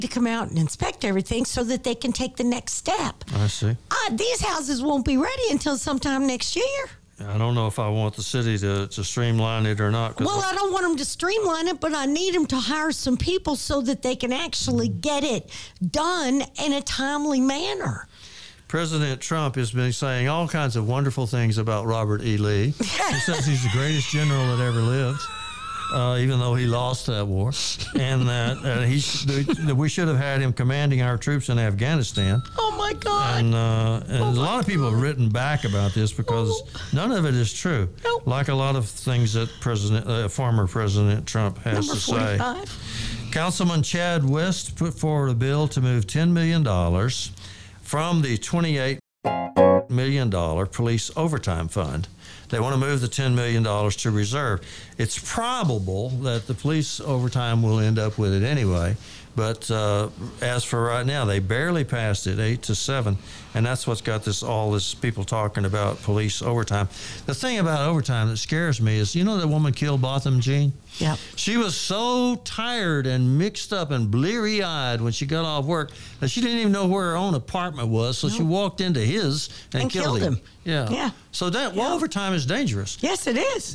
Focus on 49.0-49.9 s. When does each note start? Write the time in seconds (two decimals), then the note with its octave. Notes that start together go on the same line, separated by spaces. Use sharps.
49.25 F2 E5 F5 G#5
49.56 F#2 B3 B4 C#5 G#5